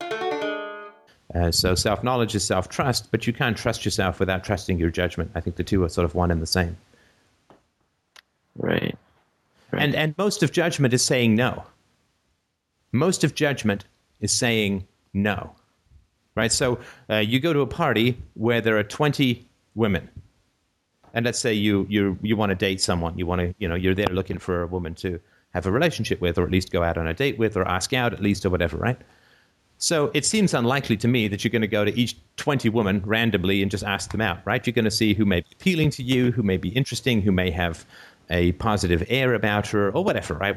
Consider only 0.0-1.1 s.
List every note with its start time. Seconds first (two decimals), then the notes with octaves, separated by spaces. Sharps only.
0.01 F4
0.11 A3
0.21 F#4
0.31 D4
0.41 G#3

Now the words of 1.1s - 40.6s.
Uh, so self knowledge is self trust, but you can't trust yourself without trusting your judgment. I think the two are sort of one and the same. Right. Right. And and most of judgment is saying no. Most of judgment is saying no. Right? So uh, you go to a party where there are 20 women. And let's say you you you want to date someone. You want to, you know, you're there looking for a woman to have a relationship with, or at least go out on a date with, or ask out at least, or whatever, right? So it seems unlikely to me that you're going to go to each 20 women randomly and just ask them out, right? You're going to see who may be appealing to you, who may be interesting, who may have a positive air about her, or whatever, right?